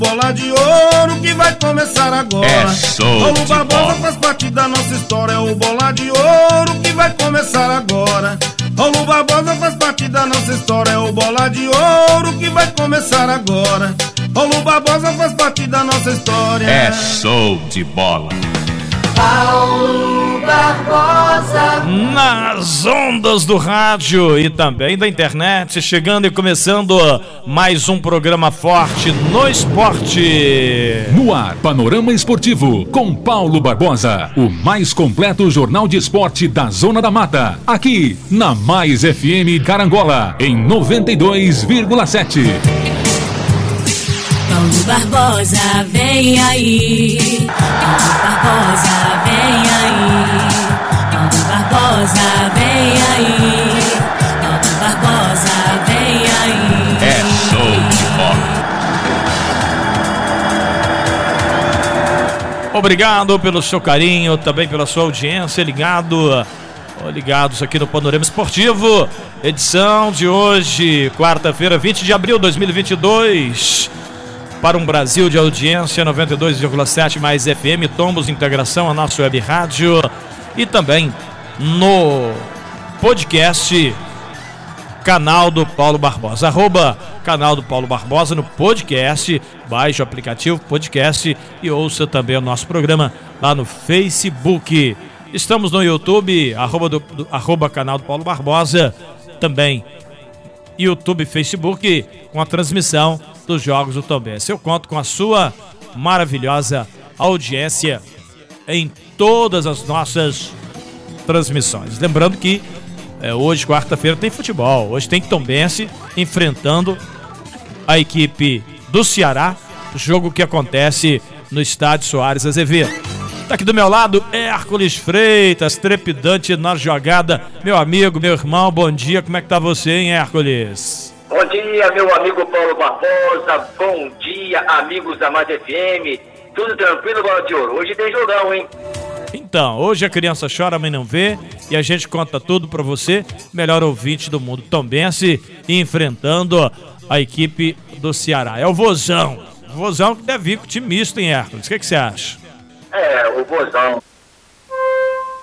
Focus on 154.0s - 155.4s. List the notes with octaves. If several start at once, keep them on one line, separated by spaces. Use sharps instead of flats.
C5